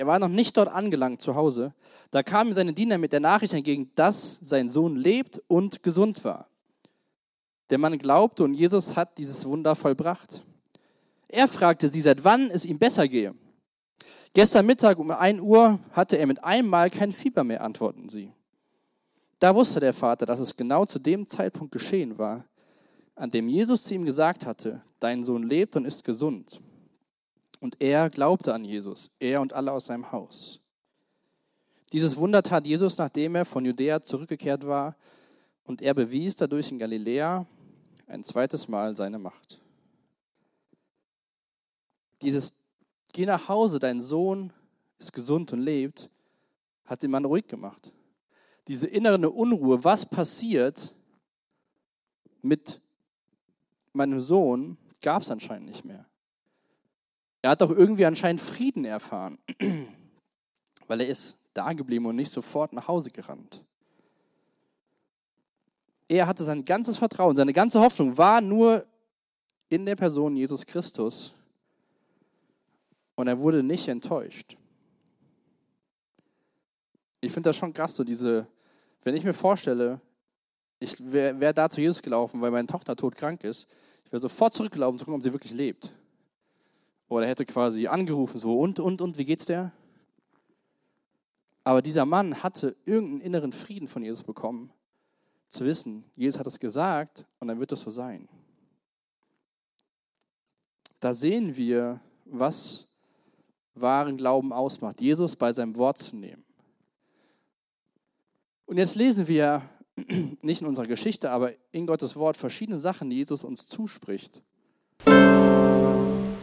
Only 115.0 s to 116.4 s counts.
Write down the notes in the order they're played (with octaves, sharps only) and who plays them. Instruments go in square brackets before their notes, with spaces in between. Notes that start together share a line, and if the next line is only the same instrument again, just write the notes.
[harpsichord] C2 [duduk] C3 [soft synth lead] C#4 [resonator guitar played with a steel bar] A4 C5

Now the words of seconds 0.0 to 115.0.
Er war noch nicht dort angelangt zu Hause. Da kamen seine Diener mit der Nachricht entgegen, dass sein Sohn lebt und gesund war. Der Mann glaubte und Jesus hat dieses Wunder vollbracht. Er fragte sie, seit wann es ihm besser gehe. Gestern Mittag um 1 Uhr hatte er mit einem Mal kein Fieber mehr, antworten sie. Da wusste der Vater, dass es genau zu dem Zeitpunkt geschehen war, an dem Jesus zu ihm gesagt hatte, dein Sohn lebt und ist gesund. Und er glaubte an Jesus, er und alle aus seinem Haus. Dieses Wunder tat Jesus, nachdem er von Judäa zurückgekehrt war, und er bewies dadurch in Galiläa ein zweites Mal seine Macht. Dieses Geh nach Hause, dein Sohn ist gesund und lebt, hat den Mann ruhig gemacht. Diese innere Unruhe, was passiert mit meinem Sohn, gab es anscheinend nicht mehr. Er hat doch irgendwie anscheinend Frieden erfahren, weil er ist da geblieben und nicht sofort nach Hause gerannt. Er hatte sein ganzes Vertrauen, seine ganze Hoffnung war nur in der Person Jesus Christus und er wurde nicht enttäuscht. Ich finde das schon krass, so diese, wenn ich mir vorstelle, ich wäre wär da zu Jesus gelaufen, weil meine Tochter todkrank ist, ich wäre sofort zurückgelaufen, zu gucken, ob sie wirklich lebt. Oder hätte quasi angerufen, so, und, und, und, wie geht's der? Aber dieser Mann hatte irgendeinen inneren Frieden von Jesus bekommen, zu wissen, Jesus hat es gesagt und dann wird es so sein. Da sehen wir, was wahren Glauben ausmacht, Jesus bei seinem Wort zu nehmen. Und jetzt lesen wir nicht in unserer Geschichte, aber in Gottes Wort verschiedene Sachen, die Jesus uns zuspricht.